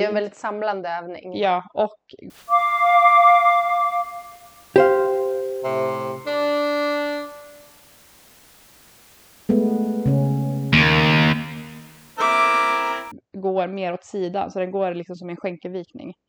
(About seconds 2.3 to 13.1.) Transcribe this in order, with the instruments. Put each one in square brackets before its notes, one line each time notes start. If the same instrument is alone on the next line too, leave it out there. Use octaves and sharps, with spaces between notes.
[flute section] F5 D6
[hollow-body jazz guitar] G4 C5 F5
[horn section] A2 C3
D4
[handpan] G#3 A3 B3
C#3 C#4
[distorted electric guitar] D#2 [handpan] A#3
[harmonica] C4 E4 A#4 [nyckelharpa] E5 D6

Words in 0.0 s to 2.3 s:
Det är en väldigt samlande övning. Ja, och